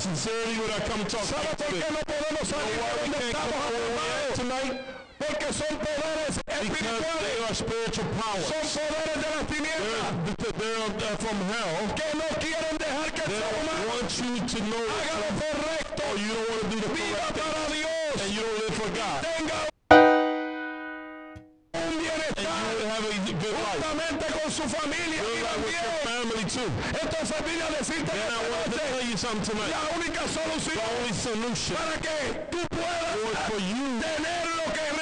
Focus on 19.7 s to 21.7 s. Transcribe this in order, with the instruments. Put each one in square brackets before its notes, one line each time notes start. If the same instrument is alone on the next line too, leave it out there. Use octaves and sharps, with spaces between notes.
[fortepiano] D#4 B4 F#5 G5